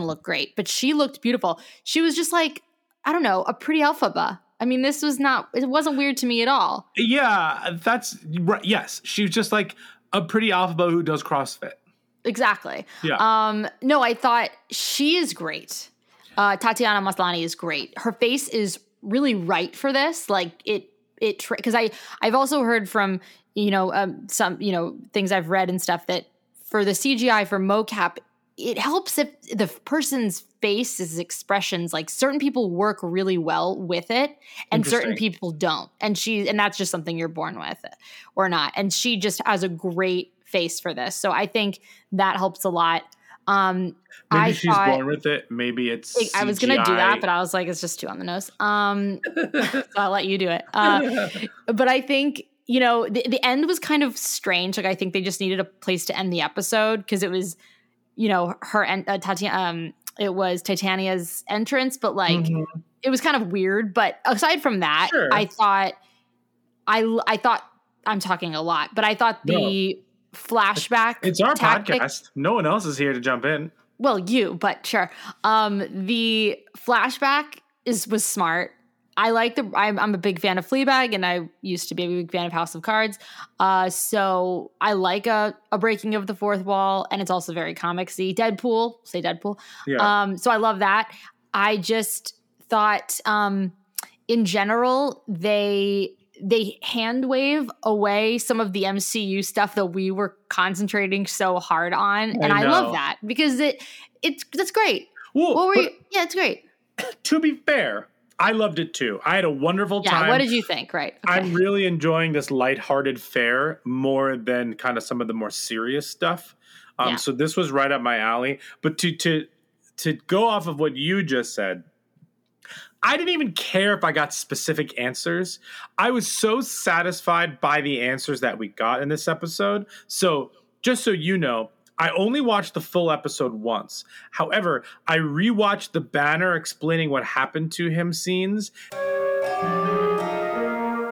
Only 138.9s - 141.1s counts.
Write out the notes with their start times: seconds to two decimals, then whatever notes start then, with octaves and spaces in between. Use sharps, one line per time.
138.92 G3 C#5
139.42 D4 F4 G4 D#5 F5 F#5
139.62 F3 F#3 A6
139.85 G#4 G6 D#7 G7
140.18 A3 D#4 F4 D#5 F5
140.55 A#3 A#4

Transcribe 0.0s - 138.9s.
to look great. But she looked beautiful. She was just like, I don't know, a pretty Elphaba. I mean, this was not. It wasn't weird to me at all. Yeah, that's right. Yes, she's just like a pretty alpha who does CrossFit. Exactly. Yeah. Um, no, I thought she is great. Uh, Tatiana Maslany is great. Her face is really right for this. Like it, it because I I've also heard from you know um, some you know things I've read and stuff that for the CGI for mocap, it helps if the person's face's expressions like certain people work really well with it and certain people don't and she and that's just something you're born with or not and she just has a great face for this so i think that helps a lot um Maybe I she's thought- born with it. Maybe it's. I was gonna do that, but I was like, it's just too on the nose. Um, so I'll let you do it. Uh, but I think you know the, the end was kind of strange. Like I think they just needed a place to end the episode because it was, you know, her and uh, Tatiana. Um, it was Titania's entrance, but like it was kind of weird. But aside from that, Mm-hmm. Sure. I thought, I I thought I'm talking a lot, but I thought the flashback. It's our tactic- podcast. No one else is here to jump in. well you but sure um the flashback is was smart i like the I'm, I'm a big fan of fleabag and i used to be a big fan of house of cards uh so i like a, a breaking of the fourth wall and it's also very comicsy deadpool say deadpool Yeah. um so i love that i just thought um in general they they hand wave away some of the MCU stuff that we were concentrating so hard on, and I, know. love that because it it's that's great. Well, What were you? Yeah, it's great. to be fair, I loved it too. I had a wonderful Yeah. time. What did you think? Right. Okay. I'm really enjoying this lighthearted fare more than kind of some of the more serious stuff. Um, Yeah. So this was right up my alley. But to to to go off of what you just said, I didn't even care if I got specific answers. I was so satisfied by the answers that we got in this episode. So just so you know. I only watched the full episode once. However, I rewatched the banner explaining what happened to him scenes,